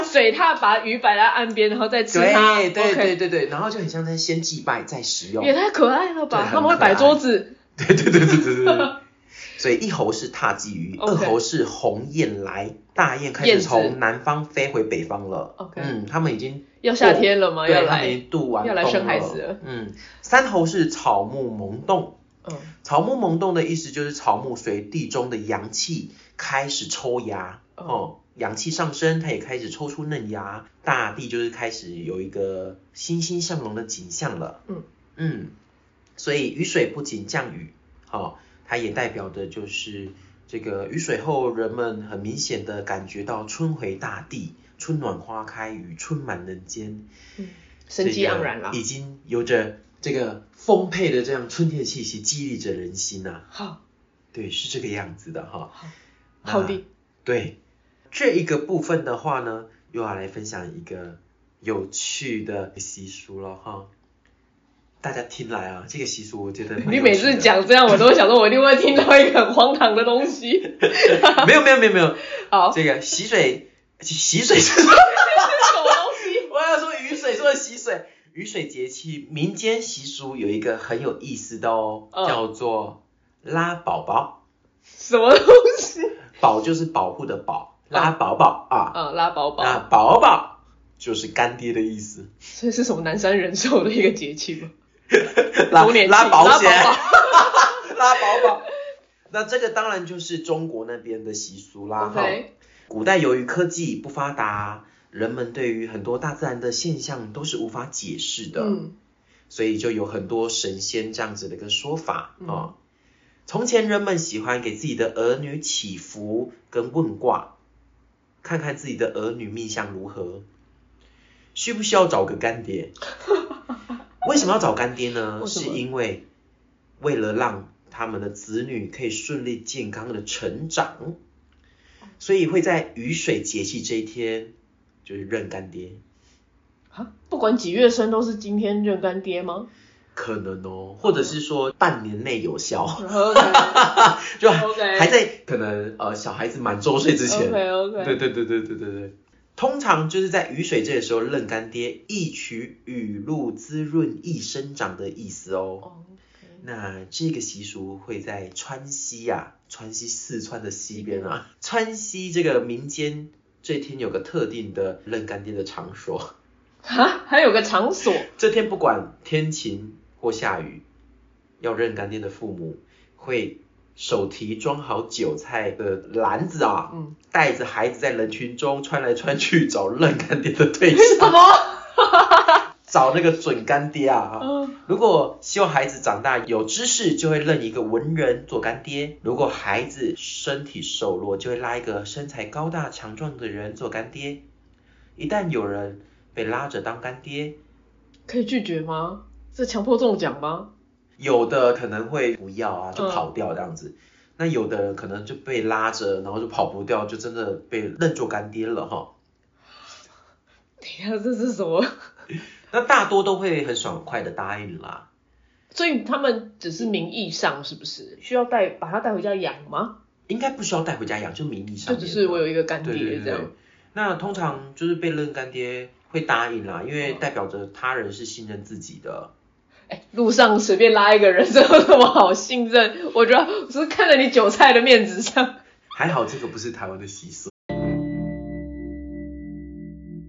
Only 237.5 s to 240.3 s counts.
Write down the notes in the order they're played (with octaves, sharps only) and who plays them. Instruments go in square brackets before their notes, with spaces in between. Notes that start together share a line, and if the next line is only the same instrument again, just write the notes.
[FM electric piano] C2 E3 G#3 D4 F4 B6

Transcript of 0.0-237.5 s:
水獭把鱼摆在岸边，然后再吃它。对对对对对，然后就很像在先祭拜再食用。也太可爱了吧！他们会摆桌子。对对对对对对。所以一猴是踏鲫鱼，二猴是鸿雁来，大雁开始从南方飞回北方了。OK，嗯，他们已经要夏天了吗？要来渡完要来生孩子了。嗯，三猴是草木萌动。嗯，草木萌动的意思就是草木随地中的阳气开始抽芽哦，阳气上升，它也开始抽出嫩芽，大地就是开始有一个欣欣向荣的景象了。嗯嗯，所以雨水不仅降雨，好。它也代表的就是这个雨水后，人们很明显的感觉到春回大地，春暖花开与春满人间，嗯，生机盎然了，已经有着这个丰沛的这样春天的气息，激励着人心呐。好，对，是这个样子的哈。好，好的。对，这一个部分的话呢，又要来分享一个有趣的习俗了哈。大家听来啊，这个习俗我觉得 你每次讲这样，我都会想说，我一定会听到一个很荒唐的东西。没有没有没有没有，好，这个洗水洗水是什么东西？我要说雨水，说洗水，雨水节气民间习俗有一个很有意思的哦，叫做拉宝宝。什么东西？宝就是保护的保，拉宝宝啊，嗯，拉宝宝，那宝宝就是干爹的意思。这是什么南山人寿的一个节气吗？拉拉保险，拉宝宝。那这个当然就是中国那边的习俗啦。哈，古代由于科技不发达，人们对于很多大自然的现象都是无法解释的。嗯。所以就有很多神仙这样子的一个说法啊。从前人们喜欢给自己的儿女祈福跟问卦，看看自己的儿女命相如何，需不需要找个干爹？为什么要找干爹呢？是因为为了让他们的子女可以顺利健康的成长，所以会在雨水节气这一天就是认干爹。啊，不管几月生都是今天认干爹吗？可能哦，或者是说半年内有效，就还在可能呃小孩子满周岁之前。OK OK。对对对对对对对。通常就是在雨水这个时候认干爹，一取雨露滋润易生长的意思哦。那这个习俗会在川西呀，川西四川的西边啊，川西这个民间这天有个特定的认干爹的场所。哈，还有个场所？这天不管天晴或下雨，要认干爹的父母会。手提装好韭菜的篮子啊，嗯，带着孩子在人群中穿来穿去找认干爹的对象， 什么？找那个准干爹啊！嗯，如果希望孩子长大有知识，就会认一个文人做干爹；如果孩子身体瘦弱，就会拉一个身材高大强壮的人做干爹。一旦有人被拉着当干爹，可以拒绝吗？是强迫中奖吗？有的可能会不要啊，就跑掉这样子。那有的人可能就被拉着，然后就跑不掉，就真的被认作干爹了哈。等下这是什么？那大多都会很爽快的答应啦。所以他们只是名义上是不是需要带把他带回家养吗？应该不需要带回家养，就名义上。就只是我有一个干爹这样。那通常就是被认干爹会答应啦，因为代表着他人是信任自己的。路上随便拉一个人，这有什么好信任？我觉得只是看在你韭菜的面子上。还好这个不是台湾的习俗。